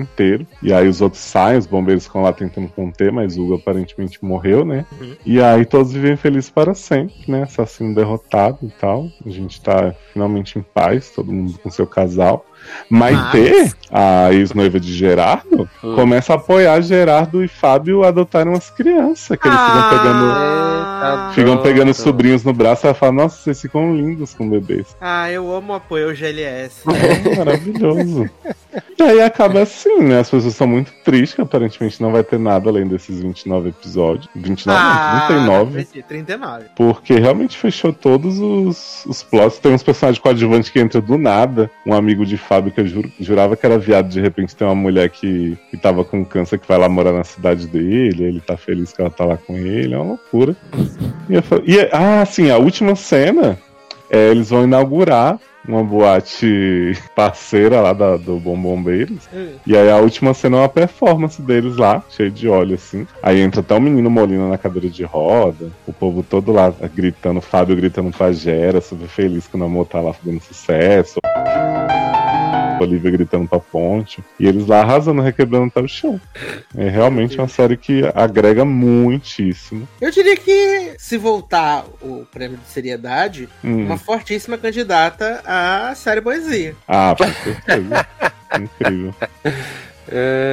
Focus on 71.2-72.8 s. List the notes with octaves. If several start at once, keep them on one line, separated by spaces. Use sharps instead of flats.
E5
C2 F5
E5
D#3 F5
C2 E5
G5
C3 G#5
C2 A5
G5
D#3 G#5
C2 F#5